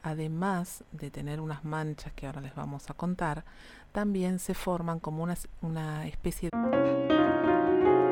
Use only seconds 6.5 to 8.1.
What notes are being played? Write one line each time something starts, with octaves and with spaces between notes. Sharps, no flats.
A#3
C4
C2 C#4
C2 D#4
F4
D#4
D#4
F#3 F4
F#4
F#4
C3 G#4